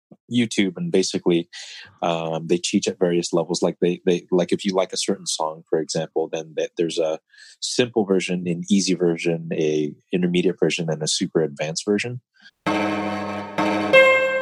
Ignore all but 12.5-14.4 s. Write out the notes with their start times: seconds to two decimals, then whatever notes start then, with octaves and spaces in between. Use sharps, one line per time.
12.66 G2
13.58 G2
13.93 C5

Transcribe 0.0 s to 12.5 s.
YouTube, and basically um, they teach at various levels. Like they they like if you like a certain song, for example, then that there's a simple version, an easy version, a intermediate version, and a super advanced version.